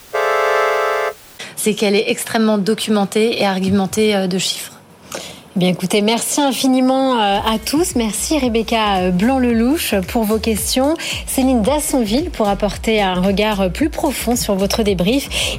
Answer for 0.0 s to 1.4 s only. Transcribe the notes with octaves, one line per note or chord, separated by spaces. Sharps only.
G#4 A4 C5 D5 E5 F5